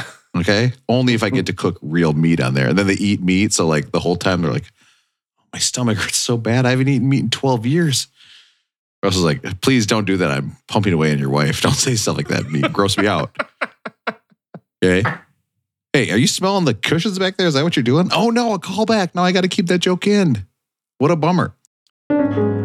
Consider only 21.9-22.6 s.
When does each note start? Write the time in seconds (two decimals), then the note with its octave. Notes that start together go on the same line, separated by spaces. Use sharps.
22.10 D4
22.19 G#2 F#3 B3 C#4
22.37 G#3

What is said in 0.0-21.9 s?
Okay, only if I get to cook real meat on there. And then they eat meat, so like the whole time they're like, "My stomach hurts so bad. I haven't eaten meat in twelve years." Russell's like, "Please don't do that. I'm pumping away on your wife. Don't say stuff like that. Me gross me out." Okay. Hey, are you smelling the cushions back there? Is that what you're doing? Oh no, a callback. Now I got to keep that joke in. What a bummer.